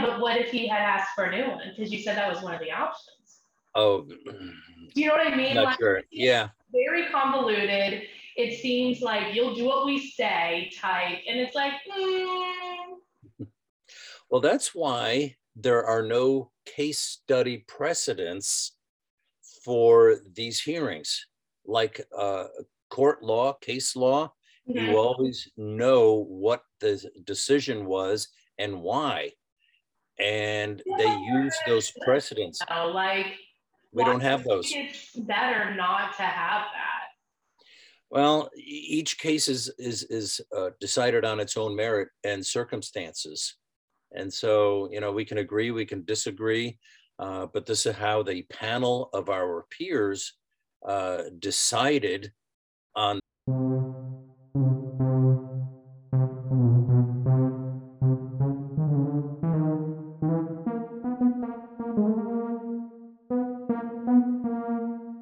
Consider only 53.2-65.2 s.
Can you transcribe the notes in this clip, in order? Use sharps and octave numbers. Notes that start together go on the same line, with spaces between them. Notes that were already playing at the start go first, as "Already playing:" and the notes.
C3
C#3
C3
C3
C3
C3
B2
A#2
B2
B2
C3
C3
C#3
D#3
D3
C#3
D3
E3
D#3
D#3
E3
A#3
B3
B3
A#3
A#3
G#3
A3
A#3
B3
A#3
B3
A#3